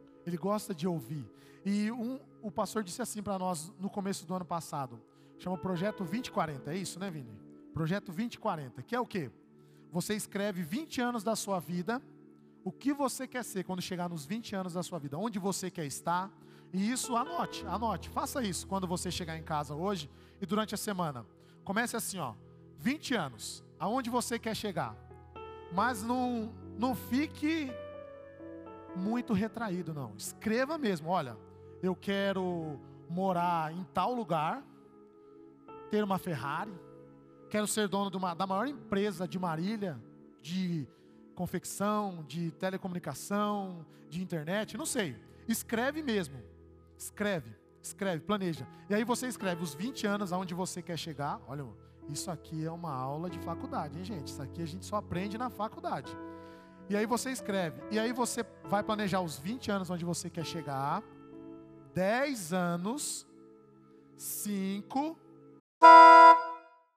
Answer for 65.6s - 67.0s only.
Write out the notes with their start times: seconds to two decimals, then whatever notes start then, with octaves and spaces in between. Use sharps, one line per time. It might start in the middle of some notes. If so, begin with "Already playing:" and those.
65.83 E4 B4 F5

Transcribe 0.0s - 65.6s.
Ele gosta de ouvir. E um, o pastor disse assim para nós no começo do ano passado. Chama Projeto 2040, é isso, né, Vini? Projeto 2040, que é o quê? Você escreve 20 anos da sua vida, o que você quer ser quando chegar nos 20 anos da sua vida, onde você quer estar, e isso anote, anote, faça isso quando você chegar em casa hoje e durante a semana. Comece assim, ó, 20 anos, aonde você quer chegar. Mas não, não fique muito retraído, não. Escreva mesmo, olha, eu quero morar em tal lugar, ter uma Ferrari, quero ser dono uma, da maior empresa de Marília, de confecção, de telecomunicação, de internet, não sei. Escreve mesmo. Escreve, escreve, planeja. E aí você escreve os 20 anos aonde você quer chegar. Olha, isso aqui é uma aula de faculdade, hein, gente? Isso aqui a gente só aprende na faculdade. E aí você escreve. E aí você vai planejar os 20 anos onde você quer chegar. 10 anos, 5,